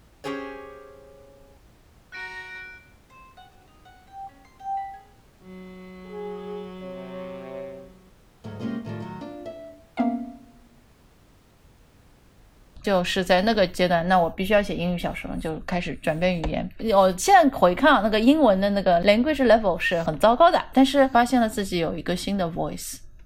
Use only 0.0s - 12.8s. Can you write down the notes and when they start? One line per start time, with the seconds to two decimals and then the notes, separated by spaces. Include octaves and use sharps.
0.24 C#4 E4 G4 G#4 C5 C#5
2.12 F#4 A#5 F#6 A#6 D7
3.10 C5
3.37 F#5
3.52 F#4
3.68 D#4
3.85 F#5
4.07 G5
4.29 C#4
4.45 C6
4.60 G5
4.77 B5
4.94 G#4
5.42 F#3
6.06 G#4
6.81 C3 C#5
8.44 D2 G#2 F#3
8.60 C3 G#3 A#3 C#4 G4
8.85 A2 D#3 F3 G3
9.00 D#3 F#3
9.21 D4 F4
9.46 E5
9.97 A#3 B3 C#4 E5 F5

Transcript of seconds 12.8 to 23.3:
就是在那个阶段，那我必须要写英语小说，就开始转变语言。我现在回看啊那个英文的那个 language level 是很糟糕的，但是发现了自己有一个新的 voice，